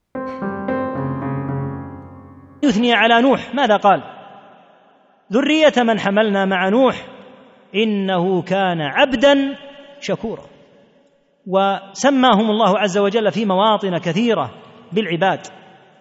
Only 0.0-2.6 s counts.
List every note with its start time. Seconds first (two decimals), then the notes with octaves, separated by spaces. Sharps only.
0.15 C4
0.42 G3
0.68 C4
0.95 C#3
1.22 C#3
1.49 C#3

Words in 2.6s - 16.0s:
يثني على نوح ماذا قال؟ ذرية من حملنا مع نوح إنه كان عبدا شكورا. وسماهم الله عز وجل في مواطن كثيرة بالعباد